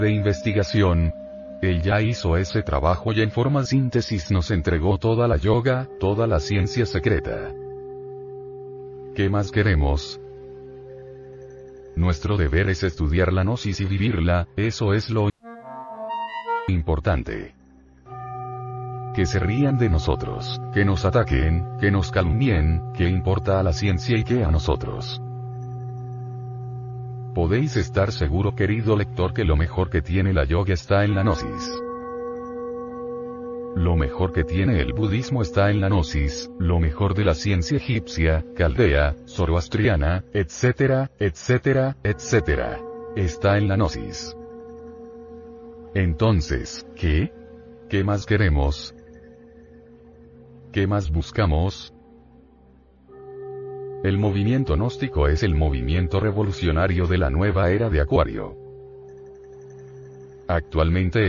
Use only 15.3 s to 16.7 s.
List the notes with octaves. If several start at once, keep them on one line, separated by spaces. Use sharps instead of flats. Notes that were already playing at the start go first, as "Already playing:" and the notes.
A#3
C3
A3
A#5
B5
A#4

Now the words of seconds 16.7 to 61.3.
importante. Que se rían de nosotros, que nos ataquen, que nos calumnien, ¿qué importa a la ciencia y qué a nosotros? Podéis estar seguro querido lector que lo mejor que tiene la yoga está en la gnosis. Lo mejor que tiene el budismo está en la gnosis, lo mejor de la ciencia egipcia, caldea, zoroastriana, etcétera, etcétera, etcétera. Está en la gnosis. Entonces, ¿qué? ¿Qué más queremos? ¿Qué más buscamos? El movimiento gnóstico es el movimiento revolucionario de la nueva era de Acuario. Actualmente